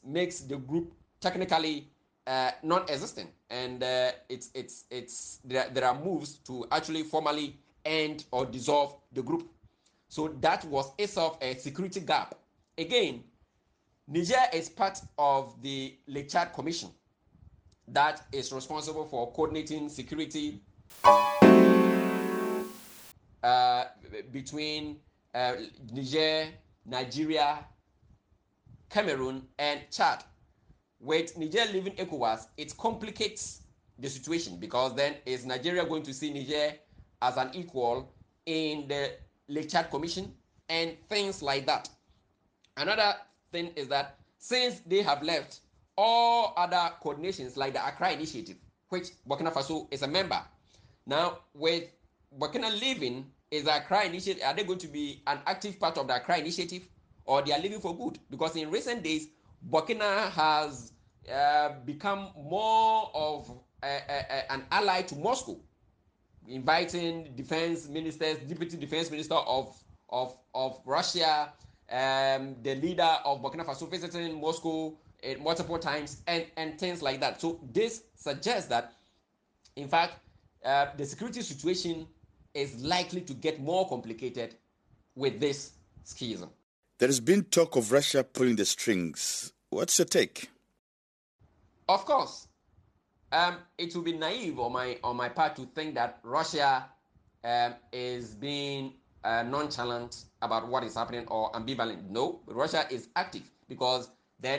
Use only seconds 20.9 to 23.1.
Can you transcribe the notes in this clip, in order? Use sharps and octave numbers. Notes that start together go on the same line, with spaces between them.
D5 G#5 B5 C#6
F#3 G3 A3 C4 D#4 F#4